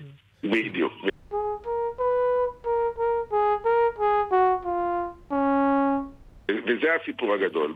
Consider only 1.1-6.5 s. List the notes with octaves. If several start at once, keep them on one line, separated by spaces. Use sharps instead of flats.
G#4
A#4
B4
A#4
A#4
G#4
A#4
G#4
F#4
F4
C#4